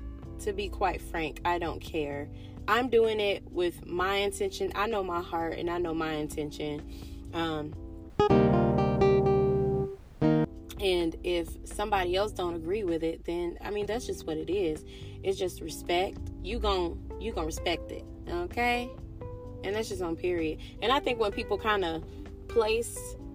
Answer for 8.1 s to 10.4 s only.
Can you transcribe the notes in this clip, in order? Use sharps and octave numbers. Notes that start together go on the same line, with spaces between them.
G#4
D2 C3 G3 A#3 D#4 G4
F4
G4
G4
G4
D#3 A#3 D#4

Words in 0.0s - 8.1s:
to be quite frank. I don't care. I'm doing it with my intention. I know my heart and I know my intention. Um,